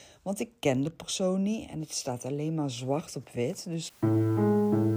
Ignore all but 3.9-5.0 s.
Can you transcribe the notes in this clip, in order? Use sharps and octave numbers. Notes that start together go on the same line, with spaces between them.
A2
G#3
A2